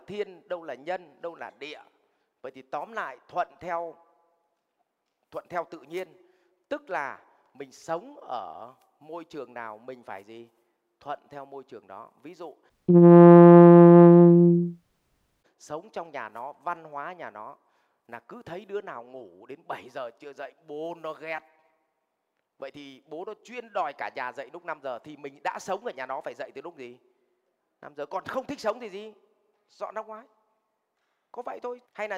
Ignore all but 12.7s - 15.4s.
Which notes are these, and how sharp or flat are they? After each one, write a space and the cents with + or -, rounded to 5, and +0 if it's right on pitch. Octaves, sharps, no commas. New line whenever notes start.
F3 -20